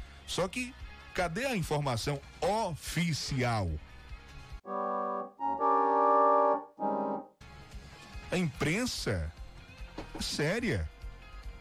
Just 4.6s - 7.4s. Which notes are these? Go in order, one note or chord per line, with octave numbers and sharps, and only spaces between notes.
G3 B3 G4 C#5
D#2 C#4 A#5
C#4 D4 G4 A#4 C#5 D5
D#3 G3 G#3 C4 C#4 D#4